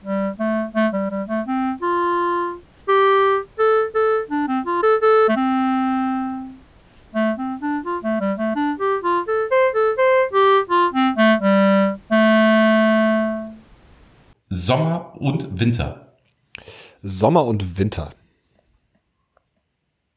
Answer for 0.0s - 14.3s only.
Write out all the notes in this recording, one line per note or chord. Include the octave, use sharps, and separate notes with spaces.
G3
A3
A3
G3
G3
A3
C4
F4
G4
A4
A4
D4
C4
F4
A4
A4
A3
C4
A3
C4
D4
F4
A3
G3
A3
D4
G4
F4
A4
C5
A4
C5
G4
F4
C4
A3
G3
A3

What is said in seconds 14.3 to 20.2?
Sommer und Winter. Sommer und Winter.